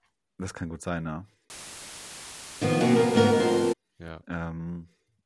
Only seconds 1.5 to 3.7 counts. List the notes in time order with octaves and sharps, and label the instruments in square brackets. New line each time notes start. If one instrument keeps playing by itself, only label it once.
[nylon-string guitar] D#3 F3 B3
B2 F3 A#3 C4 F#4
A#3 A#4
D2 G#2 B3 A#4
F2 C5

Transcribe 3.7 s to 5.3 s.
Ja. Ähm,